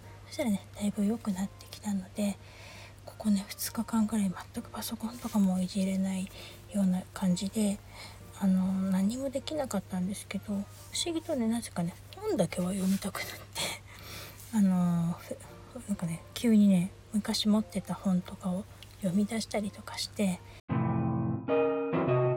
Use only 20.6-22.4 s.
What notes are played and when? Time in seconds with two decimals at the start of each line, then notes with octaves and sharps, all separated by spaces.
20.69 F2 A2 C3 E3
21.48 C#4 A#4 D#5
21.93 E3 F#3 C4 E4 F4 C5
22.07 C3 F#4 D#5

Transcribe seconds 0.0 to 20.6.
そしたらねだいぶ良くなってきたので ここね2日間ぐらい全くパソコンとかもいじれない ような感じであの何もできなかったんですけど不思議とねなぜかね本だけは読みたくなってあのなんかね急にね昔持ってた本とかを読み出したりとかして